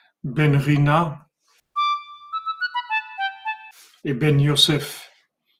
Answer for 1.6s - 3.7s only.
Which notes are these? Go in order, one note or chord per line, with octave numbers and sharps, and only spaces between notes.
D6
E6
E6
F#6
B5
A5
G5
A5